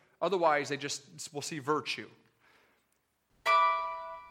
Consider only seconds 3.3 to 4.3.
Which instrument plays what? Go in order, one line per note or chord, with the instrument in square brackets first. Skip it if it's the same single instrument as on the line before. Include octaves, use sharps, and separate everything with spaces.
[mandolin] E5 B5 D6 F#6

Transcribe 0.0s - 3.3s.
Otherwise, they just will see virtue.